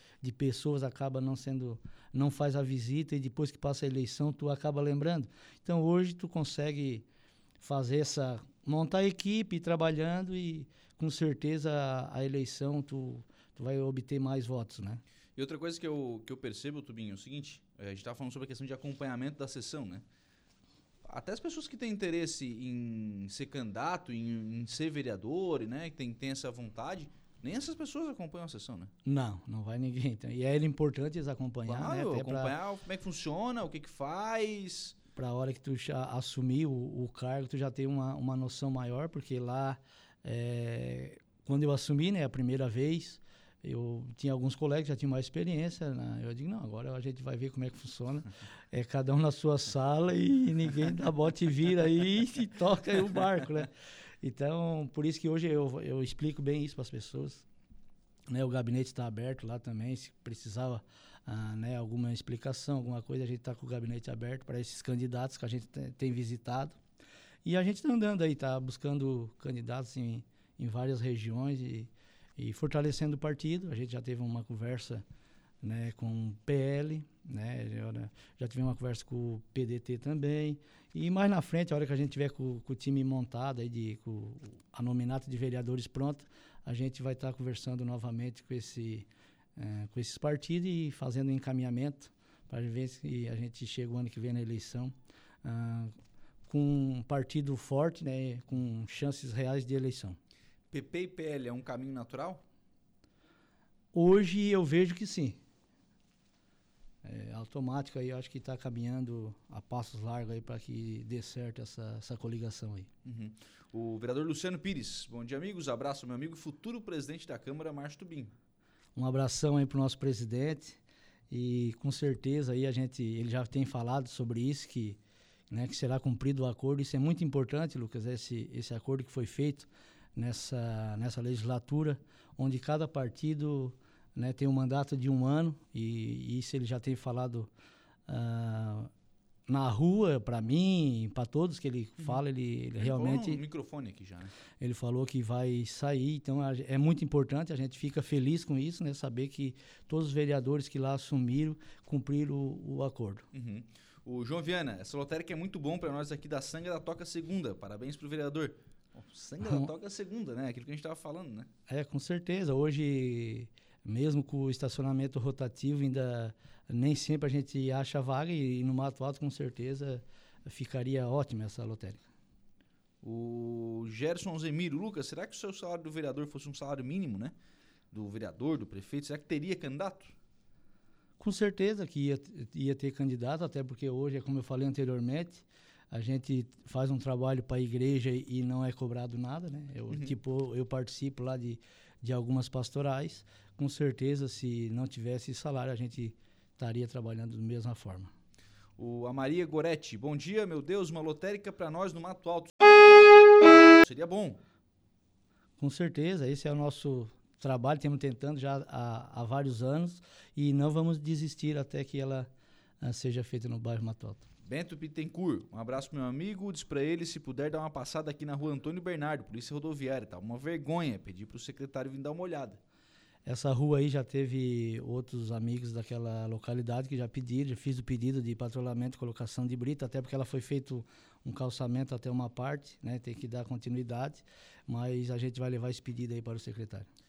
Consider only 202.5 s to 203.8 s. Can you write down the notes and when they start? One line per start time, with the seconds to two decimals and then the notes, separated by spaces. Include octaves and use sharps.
202.62 G#4
203.42 E4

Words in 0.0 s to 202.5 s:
de pessoas, acaba não sendo, não faz a visita e depois que passa a eleição, tu acaba lembrando. Então hoje tu consegue fazer essa, montar a equipe, trabalhando e com certeza a, a eleição tu, tu vai obter mais votos, né? E outra coisa que eu, que eu percebo, Tubinho, é o seguinte: eh, a gente estava falando sobre a questão de acompanhamento da sessão, né? Até as pessoas que têm interesse em ser candidato, em, em ser vereador, né? Que tem, tem essa vontade, nem essas pessoas acompanham a sessão, né? Não, não vai ninguém. Então, e é importante eles acompanhar, né? Claro, Até pra- acompanhar como é que funciona, o que que faz. Para a hora que tu já assumir o, o cargo, tu já tem uma, uma noção maior, porque lá, é, quando eu assumi, né, a primeira vez, eu tinha alguns colegas que já tinham mais experiência, né? eu digo, não, agora a gente vai ver como é que funciona, é cada um na sua sala e ninguém dá bote e vira aí e toca aí o barco, né? Então, por isso que hoje eu, eu explico bem isso para as pessoas. Né, o gabinete está aberto lá também, se precisava ah, né, alguma explicação, alguma coisa, a gente está com o gabinete aberto para esses candidatos que a gente tem visitado. E a gente está andando aí, está buscando candidatos em, em várias regiões e, e fortalecendo o partido. A gente já teve uma conversa né, com o PL, né, já, já tivemos uma conversa com o PDT também. E mais na frente, a hora que a gente tiver com, com o time montado, aí de, com a nominata de vereadores pronta, a gente vai estar tá conversando novamente com, esse, é, com esses partidos e fazendo encaminhamento para ver se a gente chega o ano que vem na eleição ah, com um partido forte, né, com chances reais de eleição. PP e PL é um caminho natural? Hoje eu vejo que sim é, automática aí, acho que está caminhando a passos largos aí para que dê certo essa, essa coligação aí. Uhum. O vereador Luciano Pires, bom dia amigos, abraço meu amigo futuro presidente da Câmara, Márcio Tubim. Um abração aí para o nosso presidente. E com certeza aí a gente, ele já tem falado sobre isso, que, né, que será cumprido o acordo, isso é muito importante Lucas, esse, esse acordo que foi feito nessa, nessa legislatura, onde cada partido né, tem um mandato de um ano. E, e isso ele já tem falado uh, na rua para mim, para todos que ele uhum. fala, ele, ele, ele realmente. Um microfone aqui já. Né? Ele falou que vai sair, então é muito importante. A gente fica feliz com isso, né? Saber que todos os vereadores que lá assumiram cumpriram o, o acordo. Uhum. O João Viana, essa lotérica é muito bom para nós aqui da Sanga da Toca Segunda. Parabéns pro vereador. Oh, Sanga da Toca Segunda, né? Aquilo que a gente estava falando, né? É, com certeza. Hoje mesmo com o estacionamento rotativo, ainda nem sempre a gente acha vaga e, no Mato Alto, com certeza, ficaria ótima essa lotérica. O Gerson Zemiro, Lucas, será que o seu salário do vereador fosse um salário mínimo, né? Do vereador, do prefeito, será que teria candidato? Com certeza que ia, ia ter candidato, até porque hoje, como eu falei anteriormente, a gente faz um trabalho para a igreja e não é cobrado nada, né? Eu, uhum. Tipo, eu participo lá de, de algumas pastorais, com certeza, se não tivesse salário, a gente estaria trabalhando da mesma forma. O, a Maria Goretti, bom dia, meu Deus, uma lotérica para nós no Mato Alto,